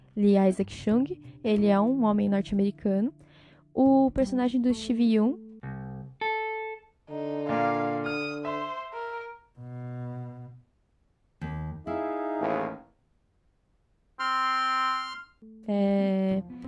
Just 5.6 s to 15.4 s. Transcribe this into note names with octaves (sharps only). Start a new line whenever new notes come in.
C2
A4
D3 D#4
A#2 A#3 D5 F5
D#6 F6
C5 E5
A#4
B2
D#2
D#4 E4 G#4 E5 F5
A1 D#2
C4 C6 F6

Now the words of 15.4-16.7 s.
é,